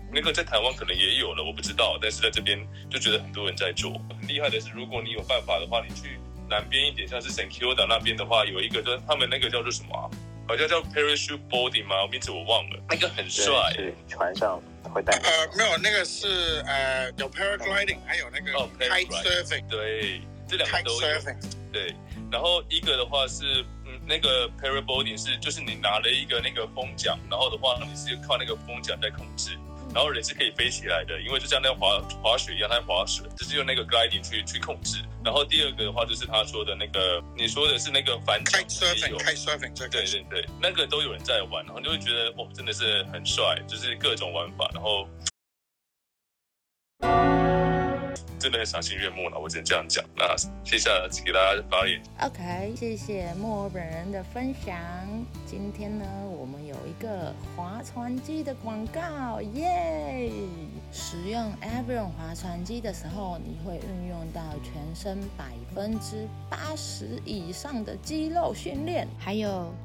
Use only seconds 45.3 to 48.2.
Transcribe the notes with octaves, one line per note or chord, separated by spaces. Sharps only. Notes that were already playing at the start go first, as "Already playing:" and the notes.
A1 E2 B2 C#4 D4 F#4 B4 F5